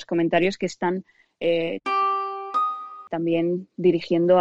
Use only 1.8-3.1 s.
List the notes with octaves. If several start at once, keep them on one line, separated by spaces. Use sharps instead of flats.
G4
D#6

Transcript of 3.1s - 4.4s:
también dirigiendo